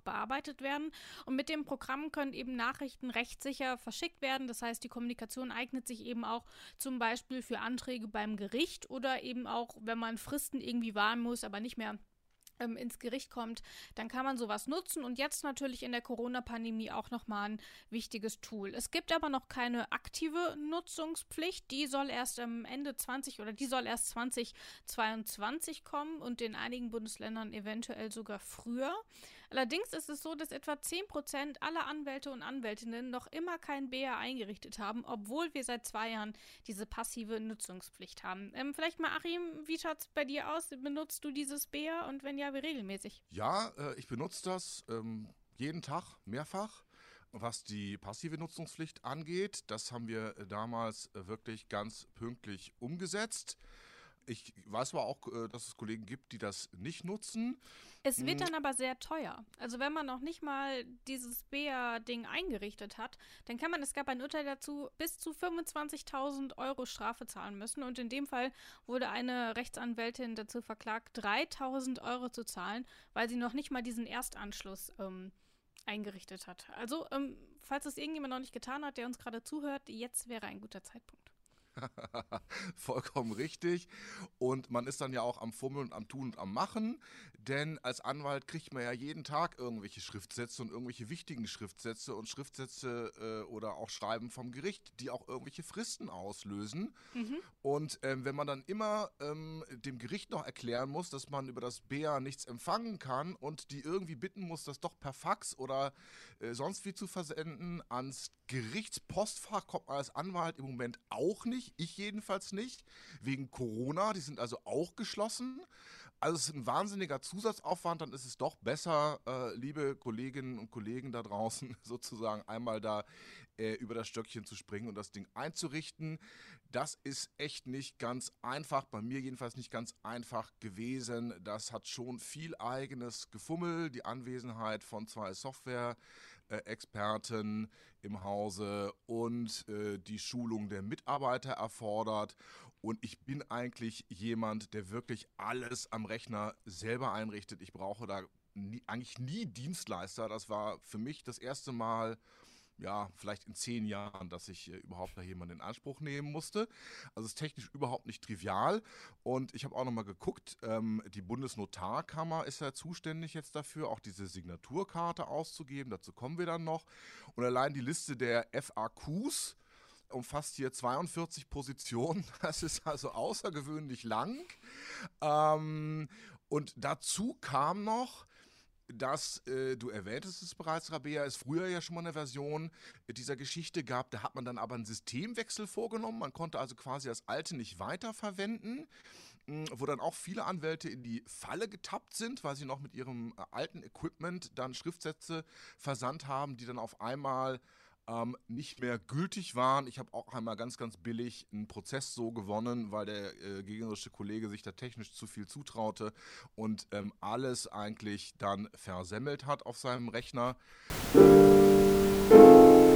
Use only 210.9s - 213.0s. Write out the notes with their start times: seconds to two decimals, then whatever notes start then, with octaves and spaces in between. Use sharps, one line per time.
211.14 D3 G3 A#3
212.31 D#3 G#3 C4 F4 A4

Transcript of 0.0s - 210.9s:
bearbeitet werden. Und mit dem Programm können eben Nachrichten rechtssicher verschickt werden. Das heißt, die Kommunikation eignet sich eben auch zum Beispiel Beispiel für Anträge beim Gericht oder eben auch, wenn man Fristen irgendwie wahren muss, aber nicht mehr ähm, ins Gericht kommt, dann kann man sowas nutzen und jetzt natürlich in der Corona-Pandemie auch nochmal ein wichtiges Tool. Es gibt aber noch keine aktive Nutzungspflicht, die soll erst am Ende 20 oder die soll erst 2022 kommen und in einigen Bundesländern eventuell sogar früher. Allerdings ist es so, dass etwa 10 Prozent aller Anwälte und Anwältinnen noch immer kein BA eingerichtet haben, obwohl wir seit zwei Jahren diese passive Nutzungspflicht haben. Ähm, vielleicht mal, Achim, wie schaut es bei dir aus? Benutzt du dieses BA und wenn ja, wie regelmäßig? Ja, äh, ich benutze das ähm, jeden Tag mehrfach. Was die passive Nutzungspflicht angeht, das haben wir damals äh, wirklich ganz pünktlich umgesetzt. Ich weiß aber auch, äh, dass es Kollegen gibt, die das nicht nutzen. Es wird hm. dann aber sehr teuer. Also wenn man noch nicht mal dieses BEA-Ding eingerichtet hat, dann kann man, es gab ein Urteil dazu, bis zu 25.000 Euro Strafe zahlen müssen. Und in dem Fall wurde eine Rechtsanwältin dazu verklagt, 3.000 Euro zu zahlen, weil sie noch nicht mal diesen Erstanschluss ähm, eingerichtet hat. Also, ähm, falls es irgendjemand noch nicht getan hat, der uns gerade zuhört, jetzt wäre ein guter Zeitpunkt. Vollkommen richtig. Und man ist dann ja auch am Fummeln, am Tun und am Machen. Denn als Anwalt kriegt man ja jeden Tag irgendwelche Schriftsätze und irgendwelche wichtigen Schriftsätze und Schriftsätze äh, oder auch Schreiben vom Gericht, die auch irgendwelche Fristen auslösen. Mhm. Und ähm, wenn man dann immer ähm, dem Gericht noch erklären muss, dass man über das BA nichts empfangen kann und die irgendwie bitten muss, das doch per Fax oder äh, sonst wie zu versenden, ans Gerichtspostfach kommt man als Anwalt im Moment auch nicht nicht, ich jedenfalls nicht, wegen Corona, die sind also auch geschlossen. Also es ist ein wahnsinniger Zusatzaufwand, dann ist es doch besser, äh, liebe Kolleginnen und Kollegen da draußen, sozusagen einmal da äh, über das Stöckchen zu springen und das Ding einzurichten. Das ist echt nicht ganz einfach, bei mir jedenfalls nicht ganz einfach gewesen. Das hat schon viel eigenes Gefummel, die Anwesenheit von zwei Software-Experten im Hause und äh, die Schulung der Mitarbeiter erfordert. Und ich bin eigentlich jemand, der wirklich alles am Rechner selber einrichtet. Ich brauche da nie, eigentlich nie Dienstleister. Das war für mich das erste Mal, ja, vielleicht in zehn Jahren, dass ich äh, überhaupt da jemanden in Anspruch nehmen musste. Also ist technisch überhaupt nicht trivial. Und ich habe auch nochmal geguckt, ähm, die Bundesnotarkammer ist ja zuständig jetzt dafür, auch diese Signaturkarte auszugeben. Dazu kommen wir dann noch. Und allein die Liste der FAQs, umfasst hier 42 Positionen. Das ist also außergewöhnlich lang. Ähm, und dazu kam noch, dass, äh, du erwähntest es bereits, Rabea, es früher ja schon mal eine Version dieser Geschichte gab, da hat man dann aber einen Systemwechsel vorgenommen. Man konnte also quasi das alte nicht weiterverwenden, wo dann auch viele Anwälte in die Falle getappt sind, weil sie noch mit ihrem äh, alten Equipment dann Schriftsätze versandt haben, die dann auf einmal ähm, nicht mehr gültig waren. Ich habe auch einmal ganz, ganz billig einen Prozess so gewonnen, weil der äh, gegnerische Kollege sich da technisch zu viel zutraute und ähm, alles eigentlich dann versemmelt hat auf seinem Rechner.